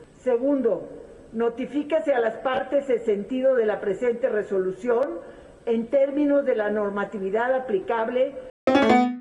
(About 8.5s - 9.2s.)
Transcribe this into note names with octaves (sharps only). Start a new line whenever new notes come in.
C4
C#4
A3
B3